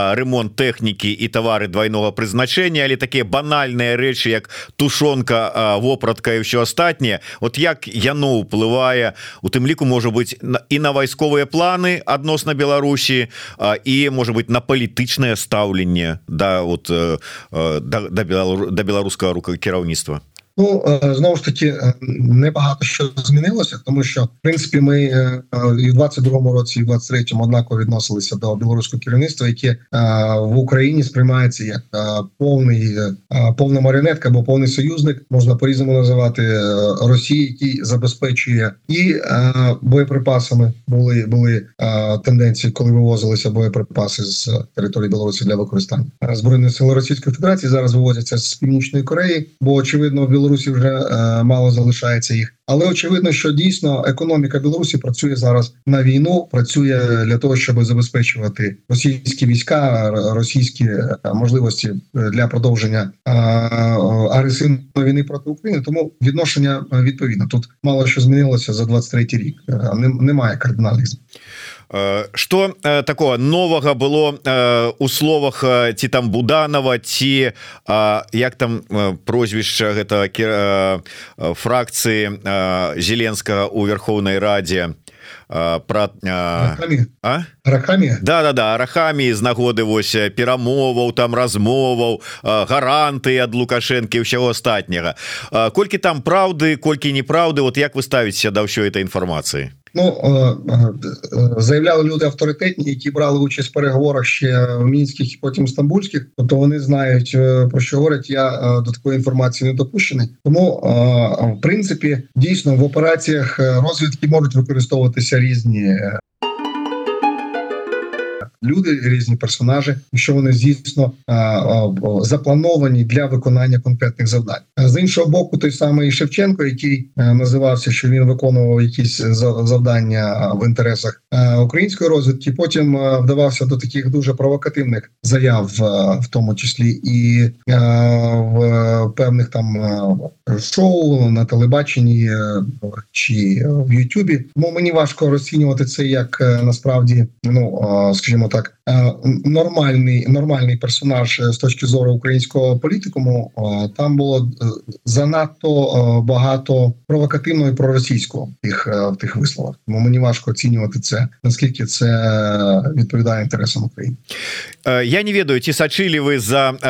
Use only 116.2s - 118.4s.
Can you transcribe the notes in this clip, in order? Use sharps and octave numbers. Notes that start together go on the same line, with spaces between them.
G#4 A#5
D4
B5
D4
B5
B4
G#4 A#5
D4 G#5
D4 G#5
B4 F5
G#4 D5
F4
B4
F4
D5
B4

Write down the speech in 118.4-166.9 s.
люди, різні персонажі, що вони дійсно заплановані для виконання конкретних завдань. З іншого боку, той самий Шевченко, який називався, що він виконував якісь завдання в інтересах української української розвідки. Потім е, вдавався до таких дуже провокативних заяв, е, в тому числі і е, в певних там шоу на телебаченні чи в Ютубі. Тому мені важко розцінювати це як насправді, ну скажімо так, нормальний нормальний персонаж з точки зору українського політикуму. Там було занадто багато провокативного і проросійського в тих в тих висловах. Тому мені важко оцінювати це наскільки відповідає інтересам України. Я не ведаю ці сачылі вы за